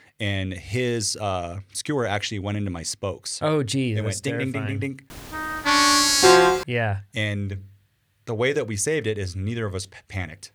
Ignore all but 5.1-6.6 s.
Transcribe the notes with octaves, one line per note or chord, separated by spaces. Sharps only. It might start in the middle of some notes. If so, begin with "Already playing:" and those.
D#4
C#4 D4 C#6
F3 F#4 C5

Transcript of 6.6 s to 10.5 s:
Yeah, And the way that we saved it is neither of us p- panicked.